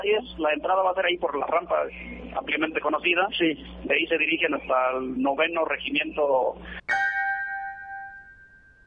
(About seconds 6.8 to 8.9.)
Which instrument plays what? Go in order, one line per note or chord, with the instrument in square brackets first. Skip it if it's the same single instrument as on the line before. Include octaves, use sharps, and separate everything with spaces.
[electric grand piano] G5 F#6 G6 A6 A#6 C#7